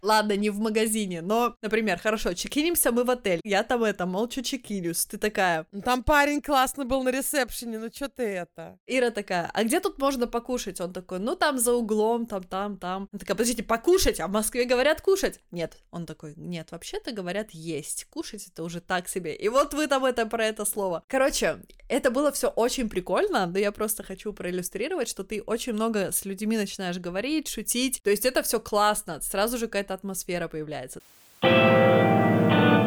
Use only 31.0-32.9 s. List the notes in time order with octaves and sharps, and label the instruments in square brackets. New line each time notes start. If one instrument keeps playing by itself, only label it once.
[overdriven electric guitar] B1 A2 [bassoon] F3 [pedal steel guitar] A#3 G4 E5
[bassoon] D#3
[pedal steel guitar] A3 B3 D4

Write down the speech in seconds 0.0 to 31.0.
Ладно, не в магазине, но, например, хорошо, чекинимся мы в отель. Я там это, молча чекинюсь. Ты такая, Ну, Там парень классно был на ресепшене, ну что ты это? Ира такая, а где тут можно покушать? Он такой, ну там за углом, там, там, там. Она такая, подождите, покушать? А в Москве говорят кушать? Нет. Он такой, нет, вообще-то говорят есть. Кушать это уже так себе. И вот вы там это про это слово. Короче, это было все очень прикольно, но я просто хочу проиллюстрировать, что ты очень много с людьми начинаешь говорить, шутить. То есть это все классно, сразу же какая-то атмосфера появляется.